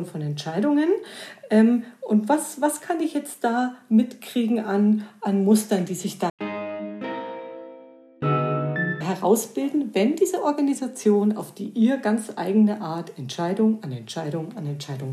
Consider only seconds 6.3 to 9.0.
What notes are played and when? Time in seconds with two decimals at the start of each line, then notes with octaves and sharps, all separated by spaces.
6.41 G#3 D#4 G#4
7.01 C4 E4 A#4
8.22 D3 B3 D#4 F#4 G#4 E6
8.76 F3 A6